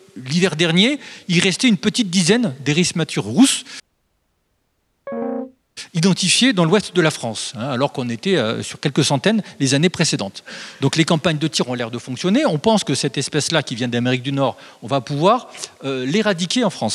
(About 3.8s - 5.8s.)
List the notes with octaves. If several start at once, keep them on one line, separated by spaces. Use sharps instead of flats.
A#3 C4 A#4 C5 C#5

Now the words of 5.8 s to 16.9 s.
identifiées dans l'ouest de la France, hein, alors qu'on était euh, sur quelques centaines les années précédentes. Donc les campagnes de tir ont l'air de fonctionner. On pense que cette espèce-là, qui vient d'Amérique du Nord, on va pouvoir euh, l'éradiquer en France.